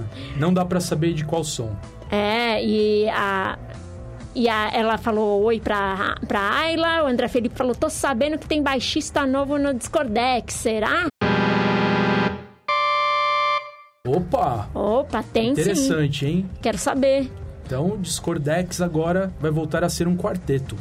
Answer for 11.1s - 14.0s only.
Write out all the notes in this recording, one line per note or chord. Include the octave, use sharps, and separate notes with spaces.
F2 B2 G3 G#3
D5 C6 D6